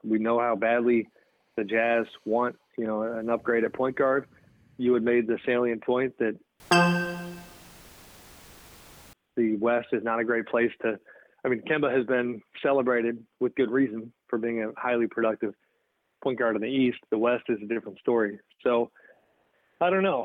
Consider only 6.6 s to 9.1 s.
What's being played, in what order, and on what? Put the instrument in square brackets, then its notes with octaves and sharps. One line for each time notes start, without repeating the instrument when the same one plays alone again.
[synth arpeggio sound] F3 G6 E7